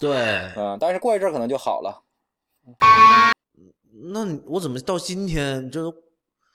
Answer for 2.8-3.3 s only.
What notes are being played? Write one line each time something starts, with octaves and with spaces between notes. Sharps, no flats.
A3 C#6
A3
A#3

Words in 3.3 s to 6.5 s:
那我怎么到今天这都